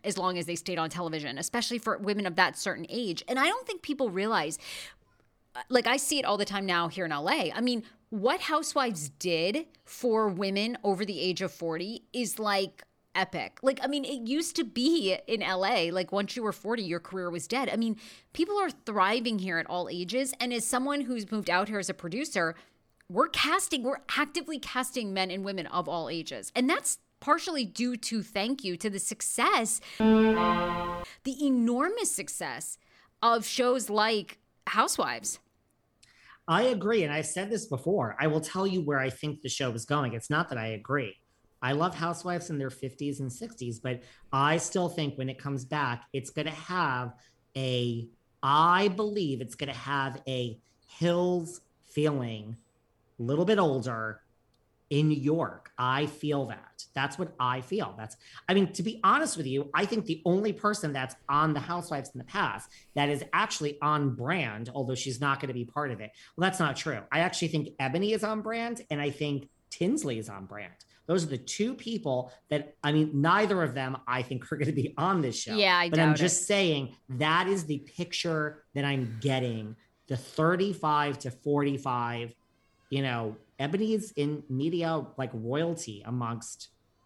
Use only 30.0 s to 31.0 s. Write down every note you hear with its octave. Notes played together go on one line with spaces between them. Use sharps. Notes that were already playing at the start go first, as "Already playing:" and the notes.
Already playing: A3
F3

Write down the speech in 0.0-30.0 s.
as long as they stayed on television, especially for women of that certain age. And I don't think people realize uh, like I see it all the time now here in LA. I mean, what Housewives did for women over the age of 40 is like epic. Like, I mean, it used to be in LA, like once you were 40, your career was dead. I mean, people are thriving here at all ages. And as someone who's moved out here as a producer, we're casting, we're actively casting men and women of all ages. And that's partially due to thank you to the success,